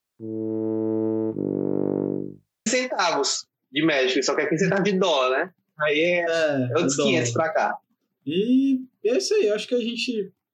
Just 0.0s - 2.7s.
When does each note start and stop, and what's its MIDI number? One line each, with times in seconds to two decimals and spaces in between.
0.22 1.31 45
1.34 2.33 31